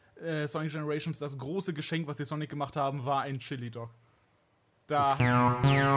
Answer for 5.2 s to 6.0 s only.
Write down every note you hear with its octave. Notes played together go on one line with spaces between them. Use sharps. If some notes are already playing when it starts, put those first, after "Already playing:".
Already playing: B2
C#3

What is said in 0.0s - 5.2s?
äh, Sonic Generations, das große Geschenk, was die Sonic gemacht haben, war ein Chili Dog. Da Okay.